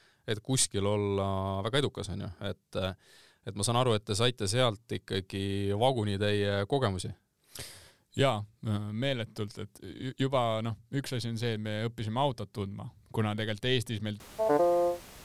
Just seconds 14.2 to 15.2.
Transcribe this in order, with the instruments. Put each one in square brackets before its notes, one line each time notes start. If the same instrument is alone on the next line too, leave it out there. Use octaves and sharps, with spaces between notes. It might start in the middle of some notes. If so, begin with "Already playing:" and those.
[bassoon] A3
D3
F3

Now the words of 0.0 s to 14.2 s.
et kuskil olla väga edukas, on ju, et et ma saan aru, et te saite sealt ikkagi vagunitäie kogemusi? jaa, meeletult, et juba noh, üks asi on see, et me õppisime autot tundma, kuna tegelikult Eestis meil